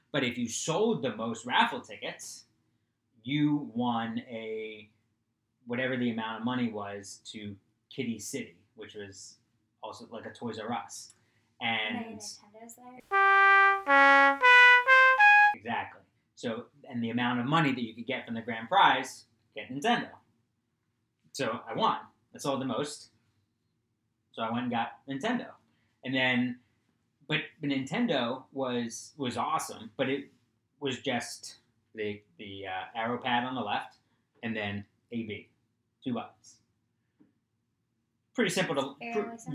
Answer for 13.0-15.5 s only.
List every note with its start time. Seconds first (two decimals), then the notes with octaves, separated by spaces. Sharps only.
13.13 G4
13.88 C#4
14.43 B4
14.87 C5
15.19 G#5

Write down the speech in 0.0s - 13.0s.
But if you sold the most raffle tickets, you won a whatever the amount of money was to Kiddie City, which was also like a Toys R Us. And And Nintendo's there.